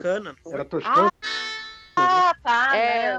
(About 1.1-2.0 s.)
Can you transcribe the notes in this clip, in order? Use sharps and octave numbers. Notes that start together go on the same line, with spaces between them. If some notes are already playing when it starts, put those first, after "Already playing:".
B3 D#4 F#4 A4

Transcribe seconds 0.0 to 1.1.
Toscana. Era foi? toscano, né?